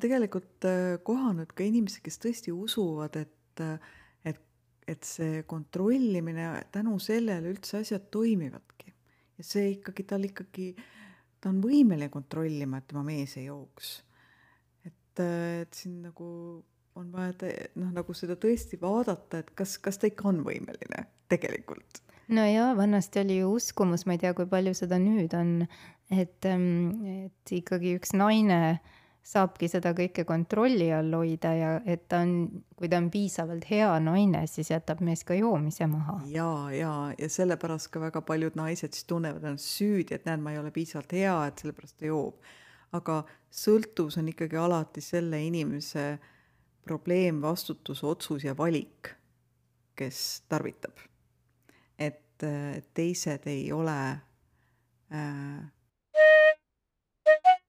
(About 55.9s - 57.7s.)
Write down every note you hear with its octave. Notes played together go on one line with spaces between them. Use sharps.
D#5
D#5
F#5